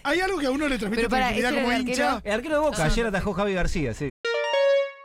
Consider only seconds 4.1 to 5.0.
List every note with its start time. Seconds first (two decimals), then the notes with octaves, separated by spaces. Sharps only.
4.25 A#4
4.34 D5
4.44 A#5
4.53 C#5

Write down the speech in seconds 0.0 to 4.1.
Hay algo que a uno le transmite Pero para, tranquilidad ¿este como el hincha. arquero? El arquero de Boca ayer atajó Javi García, sí.